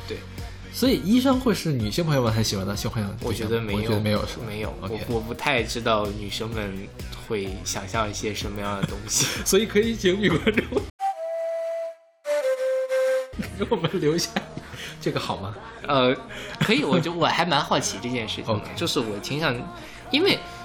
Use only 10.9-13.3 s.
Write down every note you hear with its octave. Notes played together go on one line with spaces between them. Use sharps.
G5
E5
D5
C5
C5
C5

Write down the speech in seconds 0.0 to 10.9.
对，所以医生会是女性朋友们很喜欢的性幻想对象，我觉得没有，我觉得没有是？没有。我我不太知道女生们会想象一些什么样的东西。所以可以请女观众